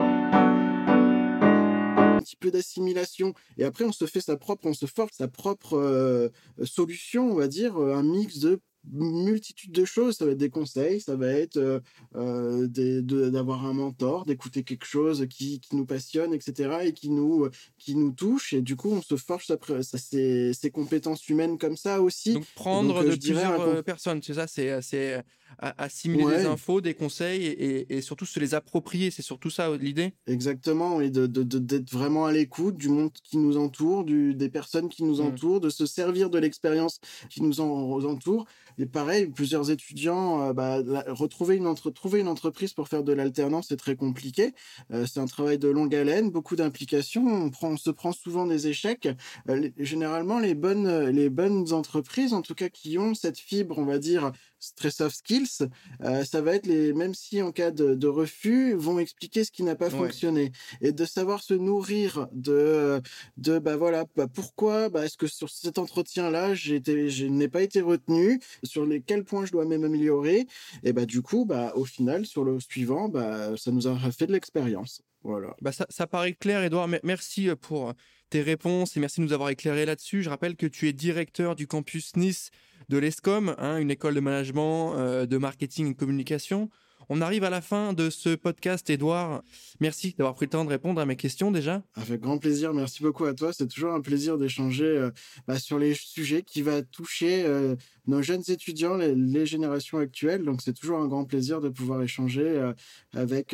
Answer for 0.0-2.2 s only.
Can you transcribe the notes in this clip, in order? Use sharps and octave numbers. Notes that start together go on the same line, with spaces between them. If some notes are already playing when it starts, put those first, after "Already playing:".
Already playing: F#3 B3 D4 F#4 A4
F#3 B3 D4 F#4 A4
F#3 B3 D4 F#4 A4
A2 G#3 D4 F#4
A2 G#3 D4 F#4